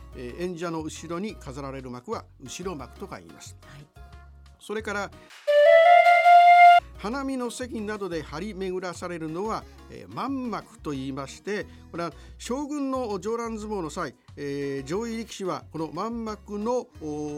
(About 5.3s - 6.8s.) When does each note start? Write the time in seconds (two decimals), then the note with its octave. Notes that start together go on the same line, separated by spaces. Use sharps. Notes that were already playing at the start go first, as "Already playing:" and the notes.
5.48 D5
5.66 E5
5.85 F5
6.04 F5
6.24 F5